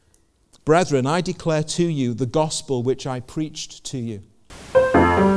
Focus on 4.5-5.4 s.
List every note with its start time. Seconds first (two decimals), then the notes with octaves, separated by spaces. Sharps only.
4.75 C5
4.94 F2
5.17 G3